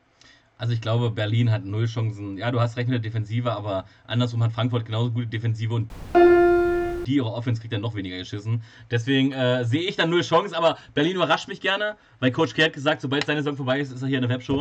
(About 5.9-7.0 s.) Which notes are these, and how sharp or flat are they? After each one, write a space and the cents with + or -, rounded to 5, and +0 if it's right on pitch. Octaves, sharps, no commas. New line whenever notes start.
F4 +0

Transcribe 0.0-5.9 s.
Also ich glaube, Berlin hat null Chancen. Ja, du hast recht mit der Defensive, aber andersrum hat Frankfurt genauso gute Defensive und